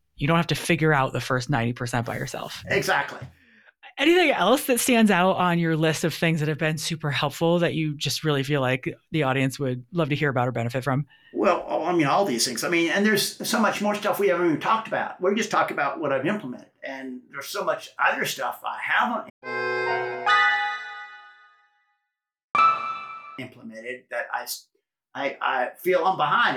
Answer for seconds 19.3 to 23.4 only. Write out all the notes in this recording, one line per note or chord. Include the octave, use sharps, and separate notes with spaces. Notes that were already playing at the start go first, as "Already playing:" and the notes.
B2 A4 C5 G#5
F5 F#5 A#5
G#5 D#6 F#6 A6 B6
D6 E6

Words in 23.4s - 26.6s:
implemented that I, I, I feel I'm behind.